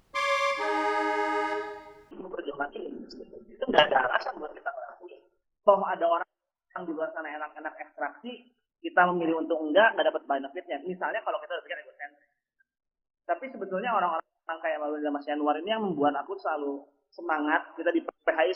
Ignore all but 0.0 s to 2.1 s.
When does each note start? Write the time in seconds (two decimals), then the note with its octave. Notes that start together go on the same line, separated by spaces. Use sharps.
0.15 C#5 C6 D6
0.59 D#4 G#4